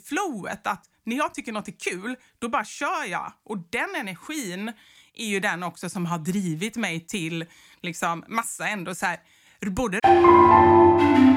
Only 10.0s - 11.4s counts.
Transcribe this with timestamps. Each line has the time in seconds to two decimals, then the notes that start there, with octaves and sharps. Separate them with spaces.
10.04 F4 G5
10.24 C6
10.28 B5
10.51 A5
10.98 D4
11.14 C4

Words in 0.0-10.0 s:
flowet att när jag tycker något är kul, då bara kör jag. Och den energin är ju den också som har drivit mig till liksom massa ändå så här, både